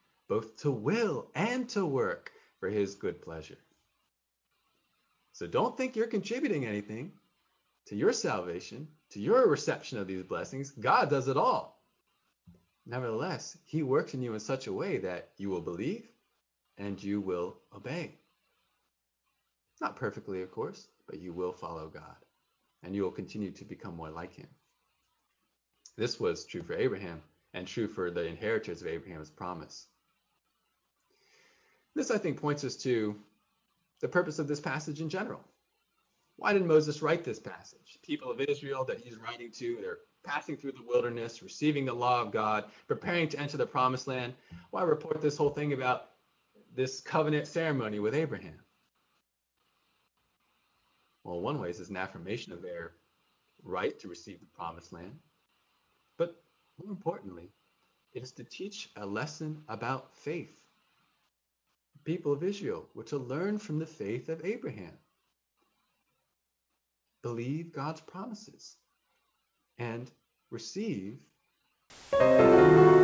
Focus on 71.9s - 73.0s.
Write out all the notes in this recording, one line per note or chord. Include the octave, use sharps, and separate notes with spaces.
C#5
C3 C5 D#5
C2 F4 A4
F#4
D#3 F4
C2 F#4